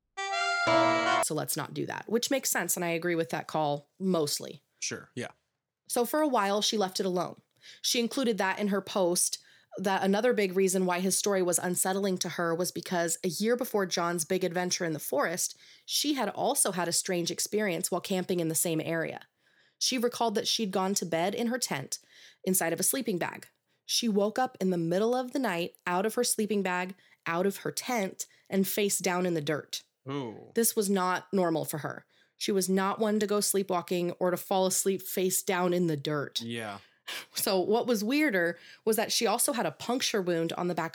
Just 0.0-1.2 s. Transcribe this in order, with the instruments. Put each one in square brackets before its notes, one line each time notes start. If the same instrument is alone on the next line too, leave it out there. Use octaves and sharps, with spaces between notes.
[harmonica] G4
F5
[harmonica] A#3 [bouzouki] E4
[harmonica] F4 F#4